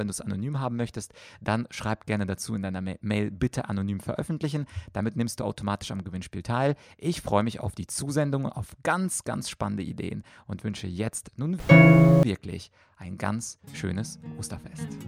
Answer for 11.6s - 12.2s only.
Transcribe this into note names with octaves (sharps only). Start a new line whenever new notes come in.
C#3 E3 C#5